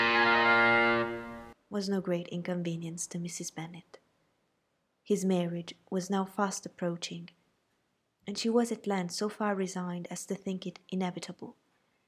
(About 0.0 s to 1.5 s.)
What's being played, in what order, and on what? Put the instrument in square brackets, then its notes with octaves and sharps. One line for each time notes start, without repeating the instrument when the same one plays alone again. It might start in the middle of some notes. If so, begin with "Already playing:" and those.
Already playing: [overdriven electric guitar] A#2
[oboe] G#5
F5
D#5
F5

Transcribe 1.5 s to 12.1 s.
was no great inconvenience to Mrs. Bennet. His marriage was now fast approaching, and she was at length so far resigned as to think it inevitable,